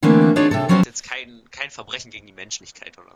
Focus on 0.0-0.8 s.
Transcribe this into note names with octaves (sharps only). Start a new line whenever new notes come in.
D3 E3 A3 A#3 C4 D4
D4 D#4 F4 G#4 C#5 D5
C3 A4
F3 F#3 B3 C#4 C5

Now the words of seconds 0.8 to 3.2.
jetzt kein, kein Verbrechen gegen die Menschlichkeit oder